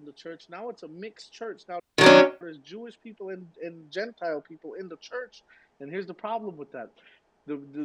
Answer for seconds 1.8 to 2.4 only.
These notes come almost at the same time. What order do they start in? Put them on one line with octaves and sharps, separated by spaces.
D#3 F#3 D4 C#4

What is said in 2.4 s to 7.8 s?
there's Jewish people and, and Gentile people in the church. And here's the problem with that. The, the,